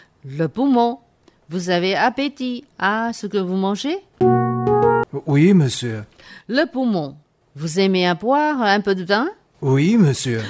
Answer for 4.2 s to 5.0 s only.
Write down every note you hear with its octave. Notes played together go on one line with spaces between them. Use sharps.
B2 A#3 F#4
G#4
A#4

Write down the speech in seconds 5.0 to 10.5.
Oui, monsieur. Le poumon. Vous aimez à boire un peu de vin? Oui, monsieur.